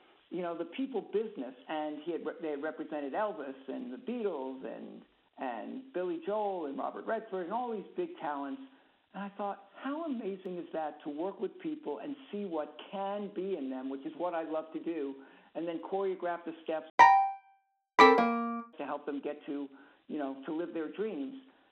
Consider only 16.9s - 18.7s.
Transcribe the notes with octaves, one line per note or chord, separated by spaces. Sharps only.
G5 A#5 B5
C4 A4 A#4 B5 D6 B6
A#3